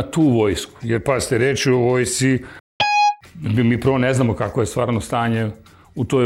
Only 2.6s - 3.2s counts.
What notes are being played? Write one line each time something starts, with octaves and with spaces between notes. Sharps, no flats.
G#5